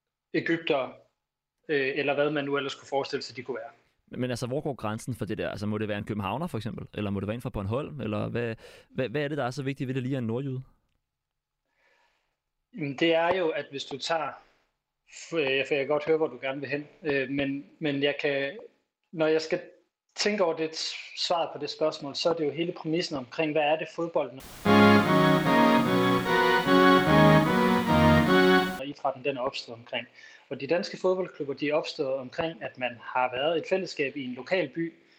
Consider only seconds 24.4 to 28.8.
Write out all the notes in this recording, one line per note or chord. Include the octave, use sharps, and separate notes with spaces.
G#2 F3 G#3 C#4 F4
D#3 F#3 C#4
C#3 F3 A#3 D#4
B2 F#3 C#4
F3 B3 F#4 A#4
C#3 F#3 C#4 F#4
D#2 D#3 G#3 C#4
A#2 F#3 B3
F2 D#3 A#3
F#3 C#4 F#4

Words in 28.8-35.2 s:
og idrætten den er opstået omkring. Og de danske fodboldklubber, de er opstået omkring, at man har været et fællesskab i en lokal by,